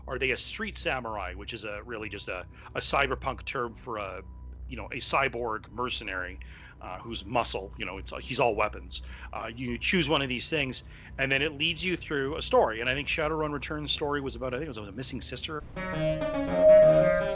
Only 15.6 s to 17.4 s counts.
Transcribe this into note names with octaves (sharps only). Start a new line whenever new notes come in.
F#3
D#3
D4
C#4
F2
F#3
D#2
F3
G3